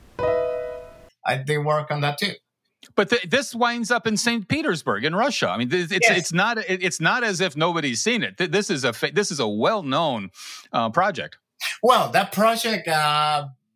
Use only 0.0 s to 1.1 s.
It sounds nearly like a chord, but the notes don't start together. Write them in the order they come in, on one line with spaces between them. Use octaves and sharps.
B4 D#5 E5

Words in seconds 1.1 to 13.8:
I did work on that too. But th- this winds up in St. Petersburg in Russia. I mean, it's yes. it's not it's not as if nobody's seen it. This is a this is a well known uh, project. Well, that project, uh,